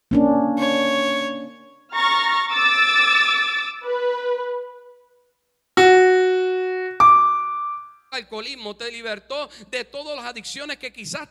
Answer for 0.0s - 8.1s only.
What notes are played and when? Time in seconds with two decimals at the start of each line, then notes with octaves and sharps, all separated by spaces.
0.11 A#3 C#4 D4
0.58 C#5
1.95 A#5 C#6 F6 A6 A#6
2.52 D6 E6 A6
3.85 B4
5.77 F#4
7.00 D6